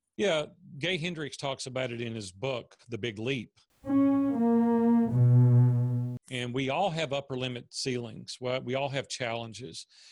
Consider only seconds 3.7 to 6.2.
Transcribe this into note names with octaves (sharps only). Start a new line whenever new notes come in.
C#4
A#3
B2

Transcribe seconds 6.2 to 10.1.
And we all have upper limit ceilings. We all have challenges.